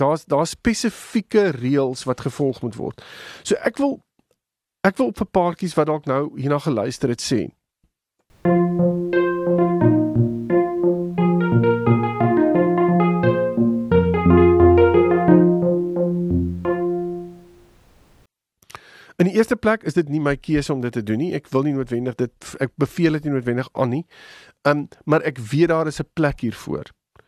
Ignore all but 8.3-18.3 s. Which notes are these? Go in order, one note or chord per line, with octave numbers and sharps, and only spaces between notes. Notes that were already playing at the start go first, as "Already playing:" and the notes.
F3 F4
F3
F3 C5
F3
F4
A#2 D#4
A#2
F3 F4
F3
F3 G#4
A#4
A#2
A#4
A#2 G#4
G#4
A#2 F4
D#4
F3 F4
F4
F3
G#4
A#2 C5
A#2
F2 A#4
G#4
F2 F4
G#4
F2 F4
A#4
F3 G#4
F4
F3 D#4
F3
F3
F2
F3 F4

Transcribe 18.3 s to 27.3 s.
In die eerste plek is dit nie my keuse om dit te doen nie. Ek wil nie noodwendig dit ek beveel dit nie noodwendig aan nie. Um maar ek weet daar is 'n plek hiervoor.